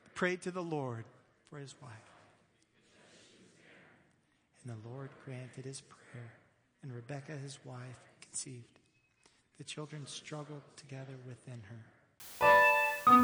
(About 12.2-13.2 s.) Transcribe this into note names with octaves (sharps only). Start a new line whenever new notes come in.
B4 D5 A5
B3 D#6